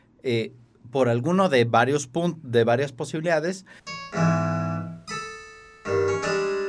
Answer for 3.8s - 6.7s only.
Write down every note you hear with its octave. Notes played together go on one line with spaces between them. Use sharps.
C#5
E2 G#2 E3 G#3
A4 B5 D#6
G2 D#3
C#4
G3 G#3 C4 D4 G#4 D#5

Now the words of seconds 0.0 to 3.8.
eh, por alguno de varios puntos, de varias posibilidades,